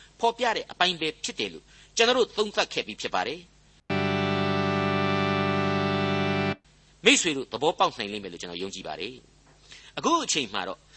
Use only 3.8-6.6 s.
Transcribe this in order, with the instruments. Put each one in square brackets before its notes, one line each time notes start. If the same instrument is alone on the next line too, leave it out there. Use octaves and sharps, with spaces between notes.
[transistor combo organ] G2 D3 F#3 G3 D4 E5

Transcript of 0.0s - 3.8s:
ဖော်ပြတဲ့အပိုင်းပဲဖြစ်တယ်လို့ကျွန်တော်တို့သုံးသပ်ခဲ့ပြီးဖြစ်ပါတယ်